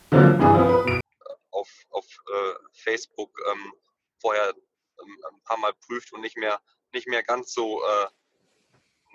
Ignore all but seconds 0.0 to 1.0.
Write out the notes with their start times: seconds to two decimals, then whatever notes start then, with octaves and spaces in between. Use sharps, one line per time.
0.12 D3 F3 F#3 A#3 D4
0.23 F3
0.39 C2 G2 E3 D4 G#4 D#6
0.55 F3 B3
0.69 B4
0.85 B2 D7